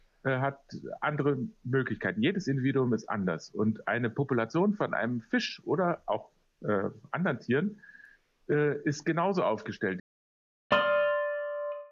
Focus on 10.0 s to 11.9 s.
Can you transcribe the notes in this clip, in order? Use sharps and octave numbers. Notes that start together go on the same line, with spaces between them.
D5 C6 D#6 F6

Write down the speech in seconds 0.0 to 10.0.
äh, hat andere Möglichkeiten. Jedes Individuum ist anders. Und eine Population von einem Fisch oder auch äh, anderen Tieren äh, ist genauso aufgestellt.